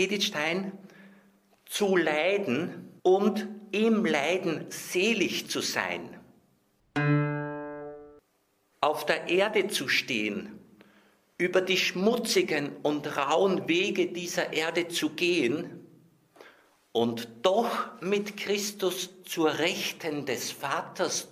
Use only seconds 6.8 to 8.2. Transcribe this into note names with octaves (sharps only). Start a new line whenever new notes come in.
D3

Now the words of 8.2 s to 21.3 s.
auf der Erde zu stehen, über die schmutzigen und rauen Wege dieser Erde zu gehen und doch mit Christus zur Rechten des Vaters